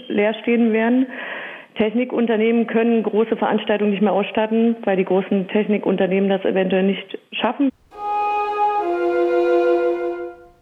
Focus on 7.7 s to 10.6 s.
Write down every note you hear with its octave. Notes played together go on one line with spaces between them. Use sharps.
G#4 G#5
F4 B4